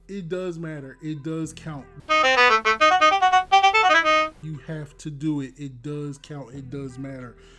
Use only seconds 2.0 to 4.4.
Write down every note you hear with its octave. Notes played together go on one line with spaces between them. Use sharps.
D#4
C4
B3
A3
A3
D#4
F#4
D#4
G4
F#4
F#4
G4
G4
A4
F#4
D#4
E4
D#4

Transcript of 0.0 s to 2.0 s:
It does matter. It does count.